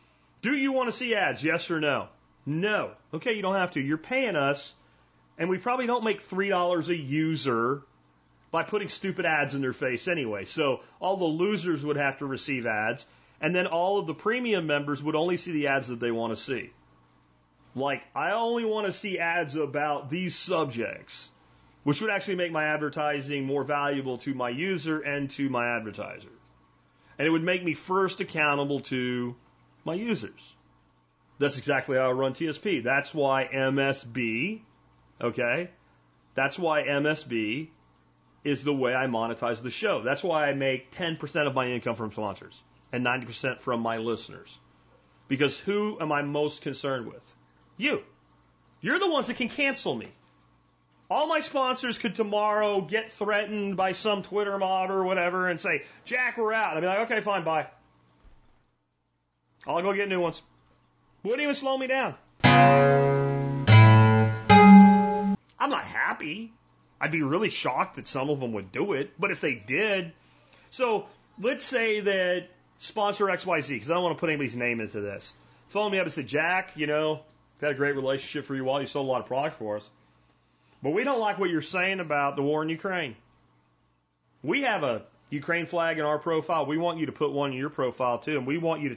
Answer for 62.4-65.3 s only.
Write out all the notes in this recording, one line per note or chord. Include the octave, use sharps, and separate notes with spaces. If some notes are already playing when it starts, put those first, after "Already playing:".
C#3 B3 F4
A2 E4
G3 G#4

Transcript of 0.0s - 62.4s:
Do you want to see ads? Yes or no? No. Okay, you don't have to. You're paying us, and we probably don't make $3 a user by putting stupid ads in their face anyway. So all the losers would have to receive ads, And then all of the premium members would only see the ads that they want to see. Like, I only want to see ads about these subjects, which would actually make my advertising more valuable to my user and to my advertiser. And it would make me first accountable to my users. That's exactly how I run TSP. That's why MSB, okay? That's why MSB is the way I monetize the show. That's why I make 10% of my income from sponsors and 90% from my listeners. Because who am I most concerned with? You. You're the ones that can cancel me. All my sponsors could tomorrow get threatened by some Twitter mob or whatever and say, Jack, we're out. I'd be like, okay, fine, bye. I'll go get new ones. Wouldn't even slow me down.